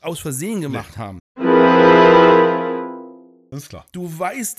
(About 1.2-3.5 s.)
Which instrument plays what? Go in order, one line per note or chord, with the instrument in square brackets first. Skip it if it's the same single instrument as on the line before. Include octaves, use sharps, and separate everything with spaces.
[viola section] F3 C4 E4 G#4 A#4 B4